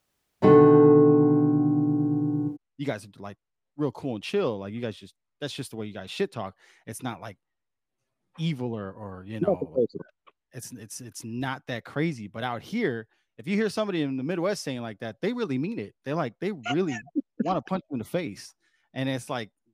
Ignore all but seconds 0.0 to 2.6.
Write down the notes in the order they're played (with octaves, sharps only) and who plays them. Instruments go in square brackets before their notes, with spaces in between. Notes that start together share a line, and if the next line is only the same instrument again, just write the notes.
[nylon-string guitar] B2 D3 D#3 F#4 A4